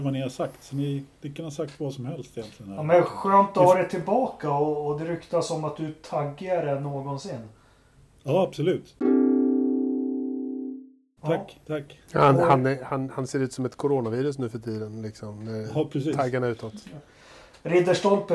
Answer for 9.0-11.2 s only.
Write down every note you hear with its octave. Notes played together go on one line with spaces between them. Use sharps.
C4 D4 E4 G4 A4